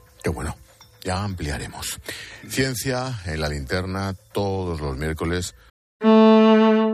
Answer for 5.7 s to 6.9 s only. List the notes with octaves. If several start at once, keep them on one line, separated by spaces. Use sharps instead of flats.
A3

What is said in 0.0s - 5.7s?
Qué bueno. Ya ampliaremos. Ciencia en la linterna todos los miércoles